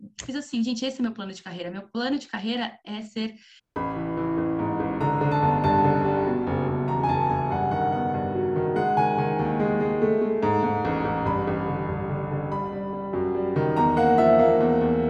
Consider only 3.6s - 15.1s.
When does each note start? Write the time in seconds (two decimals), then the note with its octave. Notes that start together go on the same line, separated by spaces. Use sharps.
3.76 A1 B5
3.96 E3
4.17 E3
4.38 A1
4.59 G#2
4.80 A1
5.01 D3 A#5
5.21 D3
5.31 A5
5.42 G1
5.64 G2 A5
5.84 D3
6.05 G3
6.26 B2
6.47 F#1
6.68 F#1
6.88 E2 A#5
7.03 G#5
7.09 F#1 A5
7.29 F#1 G#5
7.51 G2 F#5
7.71 D#3 F#5
7.92 B3 F#5
8.14 G2
8.35 F#3
8.56 D#3
8.76 G#3 F#5
8.97 D#3 G#5
9.18 D#3 G#5
9.39 D#2
9.60 G#3
9.81 G#3
10.02 A3
10.21 A3
10.43 G#2
10.63 G#2
10.85 A1
11.05 A1
11.26 G2 B5
11.47 A1
11.68 D3
11.88 G2
12.10 D3
12.31 D3
12.51 G3 B5
12.72 G3
12.93 G3
13.13 F#2
13.35 G3
13.56 D#3
13.77 E2 A#5
13.97 A#3 F#5
14.18 F3 E5
14.39 A#3
14.60 E2
14.81 E2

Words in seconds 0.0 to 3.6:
fiz assim, gente, esse é meu plano de carreira. Meu plano de carreira é ser